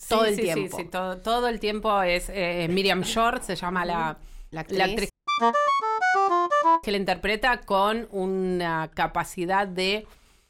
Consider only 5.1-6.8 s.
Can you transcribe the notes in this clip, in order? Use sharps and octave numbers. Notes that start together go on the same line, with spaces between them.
D6
A#3
D5
C#6
A4
F#5
G4
F4
D5
E4